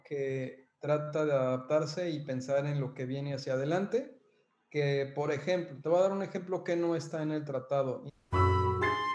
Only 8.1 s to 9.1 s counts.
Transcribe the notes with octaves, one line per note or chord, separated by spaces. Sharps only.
D#1 F#2 F#4 B5 C#6 E6
G#4 C6 A6 C7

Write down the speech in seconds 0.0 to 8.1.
Que trata de adaptarse y pensar en lo que viene hacia adelante. Que, por ejemplo, te voy a dar un ejemplo que no está en el tratado,